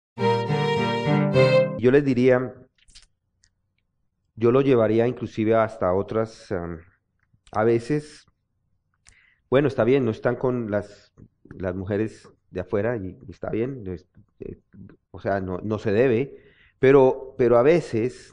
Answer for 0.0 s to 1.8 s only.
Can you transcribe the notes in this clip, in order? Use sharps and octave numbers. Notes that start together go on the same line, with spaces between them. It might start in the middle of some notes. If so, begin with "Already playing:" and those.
A#2 G3 A#4
D3 G3 A#4
A#2 G3
D3 G3
C3 D#3 G3 C5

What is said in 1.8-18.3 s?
yo les diría, yo lo llevaría inclusive hasta otras, a veces, bueno, está bien, no están con las, las mujeres de afuera y, está bien, eh, o sea, no, no se debe, pero, pero a veces